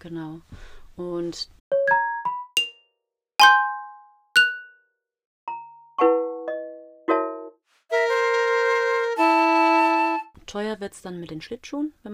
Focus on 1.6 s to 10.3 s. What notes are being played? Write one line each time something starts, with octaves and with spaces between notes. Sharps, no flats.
C#5
A#5 G#6
B5
F7
G#5 C6 G6
F#6 F7
A#5
E4 B4 F#5 G#5 A5 C#6
D#5
E4 F#4 A#4 C#5 E5 A5
A#4 E5
C5
E4 A5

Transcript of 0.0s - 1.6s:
Genau. Und